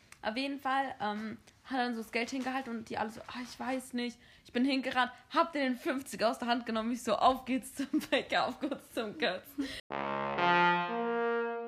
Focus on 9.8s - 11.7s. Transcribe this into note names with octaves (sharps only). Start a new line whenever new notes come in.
C#2
F3
A#3